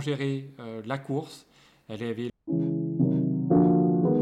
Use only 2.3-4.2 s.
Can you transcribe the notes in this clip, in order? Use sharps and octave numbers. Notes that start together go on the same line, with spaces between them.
C#3 E3 G#3 C#4 E4
C3 D#3 F#3
D3 F3 A#3 D4 F#4
D#3 G#3 B3